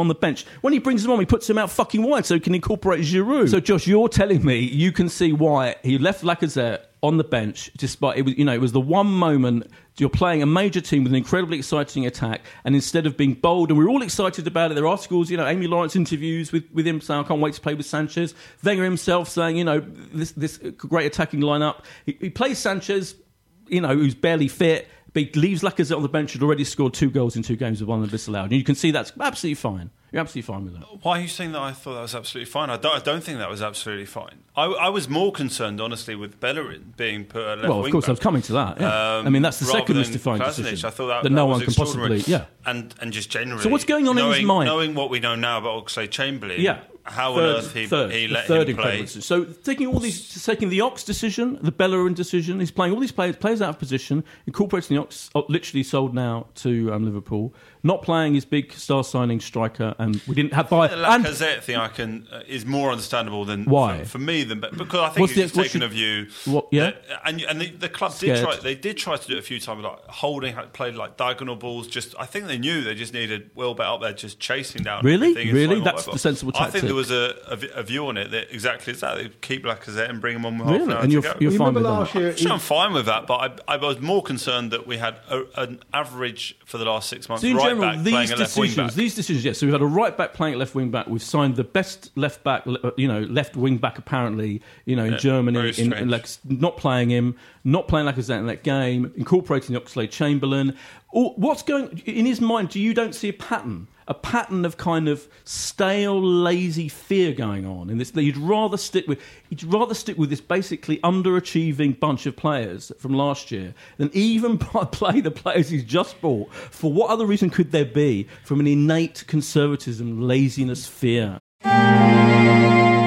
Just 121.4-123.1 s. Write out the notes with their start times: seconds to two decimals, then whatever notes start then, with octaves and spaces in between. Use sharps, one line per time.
121.64 A#2 G#3 G4
121.98 F4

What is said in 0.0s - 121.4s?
on the bench. When he brings him on, he puts him out fucking wide so he can incorporate Giroud. So, Josh, you're telling me you can see why he left Lacazette on the bench, despite it was, you know, it was the one moment you're playing a major team with an incredibly exciting attack, and instead of being bold, and we're all excited about it. There are articles, you know, Amy Lawrence interviews with, with him saying, "I can't wait to play with Sanchez." Wenger himself saying, you know, this this great attacking lineup. He, he plays Sanchez, you know, who's barely fit. But he leaves Lacazette on the bench. Had already scored two goals in two games with one of disallowed, and you can see that's absolutely fine. You're absolutely fine with that. Why are you saying that? I thought that was absolutely fine. I don't, I don't think that was absolutely fine. I, I was more concerned, honestly, with Bellerin being put at left Well, of wing course, back. I was coming to that. Yeah. Um, I mean, that's the second than mystifying Krasnic. decision I thought that, that that no was one can possibly. Yeah. and and just generally. So what's going on in his mind? Knowing what we know now about Oxlade Chamberlain, Yeah. how third, on earth he, third, he let third him play? So taking all these, taking the Ox decision, the Bellerin decision, he's playing all these players, players out of position, incorporating the Ox, uh, literally sold now to um, Liverpool, not playing his big star signing striker, and we didn't have by The and Lacazette thing I can uh, is more understandable than Why? for, for me than because I think What's he's the- just taken a view. what- yeah? that- and and the, the club Scared. did try. They did try to do it a few times, like holding, played like diagonal balls. Just I think they knew they just needed Welbeck up there, just chasing down. Really? everything and Really? flying all That's over. the sensible I think there was a, a, a view on it that exactly is that they keep Lacazette and bring him on half Really? an And you're- you're you fine with last that? year? Sure, I'm fine with that, but I, I was more concerned that we had a, an average for the last six months So right general, these decisions, these decisions, yes. So we've had a right back playing at left wing back. We've signed the best left back, uh, you know, left wing back apparently, you know, in Yeah, Germany, in, in like not playing him, not playing like Lacazette in that game, incorporating the Oxlade Chamberlain. Or what's going in his mind? Do you don't see a pattern? A pattern of kind of stale, lazy fear going on in this. That you'd rather stick with. You'd rather stick with this basically underachieving bunch of players from last year than even play the players he's just bought. For what other reason could there be from an innate conservatism, laziness, fear?